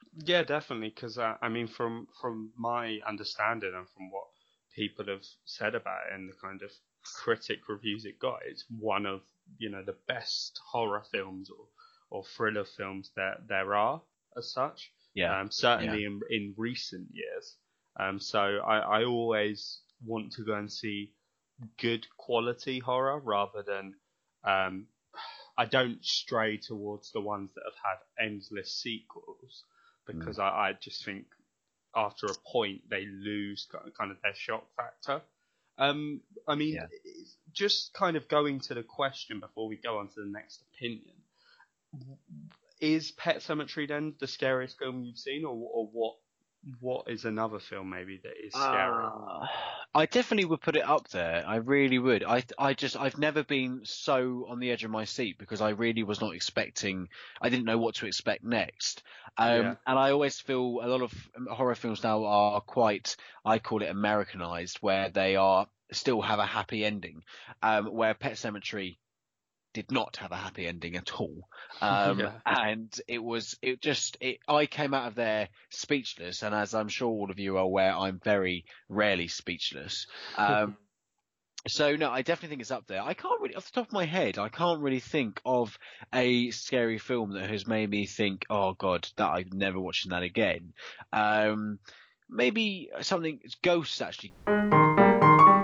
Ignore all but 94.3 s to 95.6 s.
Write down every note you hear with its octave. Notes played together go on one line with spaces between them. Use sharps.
G#3
D#3 C6
G3 A#3
D#3 C6
C#6
G3